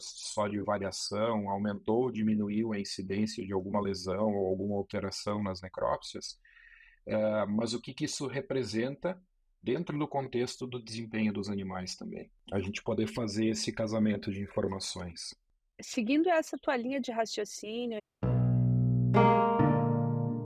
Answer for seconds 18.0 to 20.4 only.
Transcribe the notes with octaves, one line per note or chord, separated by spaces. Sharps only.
B1
G#3 A#3
A#2 D3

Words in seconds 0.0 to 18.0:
só de variação, aumentou ou diminuiu a incidência de alguma lesão ou alguma alteração nas necrópsias, uh, mas o que, que isso representa dentro do contexto do desempenho dos animais também. A gente poder fazer esse casamento de informações. Seguindo essa tua linha de raciocínio,